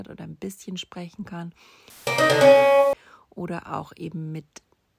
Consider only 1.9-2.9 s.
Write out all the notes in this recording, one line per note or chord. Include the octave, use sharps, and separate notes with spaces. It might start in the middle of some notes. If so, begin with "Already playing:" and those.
A#3
D#4
D3
C#4